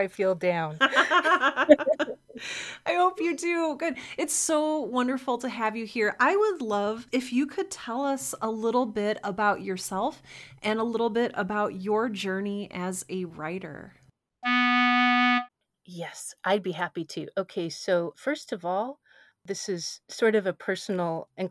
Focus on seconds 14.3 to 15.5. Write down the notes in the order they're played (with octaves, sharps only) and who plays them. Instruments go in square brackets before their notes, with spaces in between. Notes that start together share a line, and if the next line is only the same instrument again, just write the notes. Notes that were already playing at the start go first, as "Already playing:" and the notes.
[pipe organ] B3